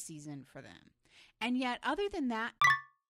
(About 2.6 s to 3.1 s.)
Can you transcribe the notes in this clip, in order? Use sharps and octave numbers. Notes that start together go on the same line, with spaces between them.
C#6 D6 A6 B6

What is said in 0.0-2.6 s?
season for them and yet other than that